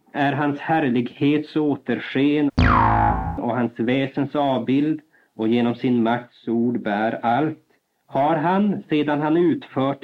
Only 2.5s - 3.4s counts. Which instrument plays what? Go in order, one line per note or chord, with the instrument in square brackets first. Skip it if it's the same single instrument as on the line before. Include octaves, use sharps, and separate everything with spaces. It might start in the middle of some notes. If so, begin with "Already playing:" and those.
[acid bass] A1 [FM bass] E2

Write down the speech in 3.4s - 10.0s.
och hans väsens avbild och genom sin makts ord bär allt, har han, sedan han utfört